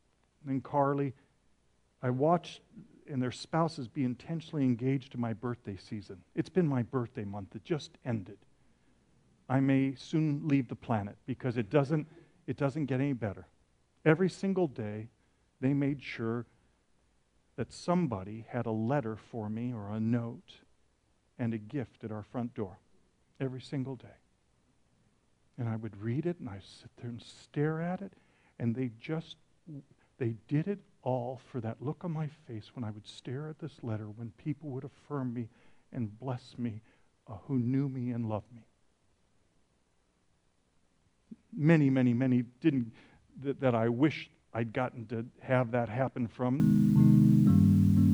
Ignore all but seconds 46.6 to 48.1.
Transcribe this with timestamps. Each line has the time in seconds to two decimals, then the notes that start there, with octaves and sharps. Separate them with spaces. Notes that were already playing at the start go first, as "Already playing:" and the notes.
Already playing: C3 D#3 G#3 B3 D#4
46.96 C3 D#3 G#3 B3 D#4
47.46 G2 D#3 G3 A#3 C#4
47.97 D#3 G3 A#3 C#4